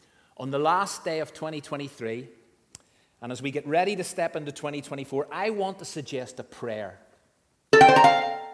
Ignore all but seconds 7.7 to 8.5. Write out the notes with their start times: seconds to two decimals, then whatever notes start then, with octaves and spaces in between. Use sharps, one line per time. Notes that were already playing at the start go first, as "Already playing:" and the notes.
7.73 A4
7.81 G5
7.88 C5
7.96 A#5
8.04 F5